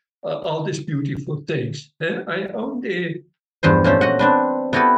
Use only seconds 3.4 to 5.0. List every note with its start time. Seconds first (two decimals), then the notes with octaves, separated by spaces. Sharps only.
3.63 E2 G2 F3 C5
3.84 A#2 A3 C#4 C5
4.01 F#4 D#5 F#5
4.19 C4 D4 B4
4.73 B3 E4 F#4 G4 A4 B4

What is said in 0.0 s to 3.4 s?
uh, all these beautiful things. And I only